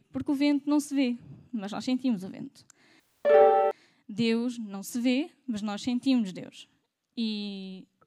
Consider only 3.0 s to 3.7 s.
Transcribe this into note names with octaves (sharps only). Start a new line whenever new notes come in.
G4 A4 D5